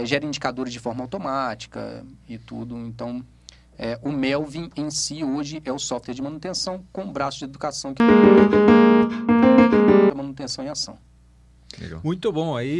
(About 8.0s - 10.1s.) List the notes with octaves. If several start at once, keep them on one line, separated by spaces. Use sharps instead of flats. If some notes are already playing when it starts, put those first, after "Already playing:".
Already playing: A#3
G#3
G3
G#3
G#3
A#3
A#3
C4
A#3
G#3
G3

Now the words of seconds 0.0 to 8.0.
gera indicadores de forma automática e tudo. Então, é, o Melvin em si hoje é o software de manutenção com o braço de educação que